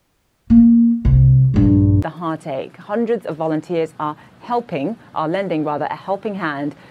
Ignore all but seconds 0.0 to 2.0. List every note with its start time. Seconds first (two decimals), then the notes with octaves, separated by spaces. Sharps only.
0.50 A#3
1.05 C2
1.54 A#1 G2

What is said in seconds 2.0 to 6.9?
the heartache. Hundreds of volunteers are helping, are lending rather, a helping hand